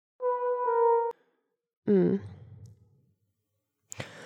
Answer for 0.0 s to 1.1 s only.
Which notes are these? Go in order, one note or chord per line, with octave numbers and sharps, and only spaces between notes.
B4
A#4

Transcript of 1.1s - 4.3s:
Mm.